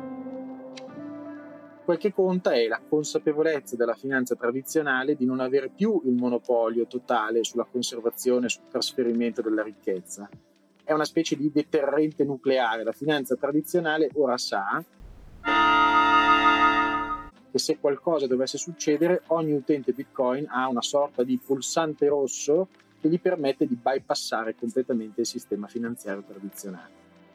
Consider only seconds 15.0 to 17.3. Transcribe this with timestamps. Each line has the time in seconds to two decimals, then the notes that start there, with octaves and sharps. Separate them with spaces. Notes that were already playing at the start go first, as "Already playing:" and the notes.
15.46 A2 D4 F5 A#5 D#6